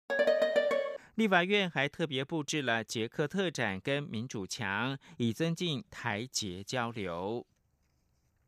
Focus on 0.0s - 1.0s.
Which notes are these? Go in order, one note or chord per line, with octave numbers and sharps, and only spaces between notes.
C#5
D5
D#5
D#5
D5
C#5